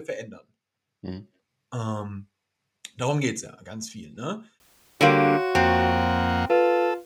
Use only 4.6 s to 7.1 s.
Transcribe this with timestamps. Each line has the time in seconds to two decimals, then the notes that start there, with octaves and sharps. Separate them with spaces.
5.01 D3 G3 A#3 F#4 C#5 F5 C6
5.55 F2 A#3 C4 F#5
6.50 F4 A4 B4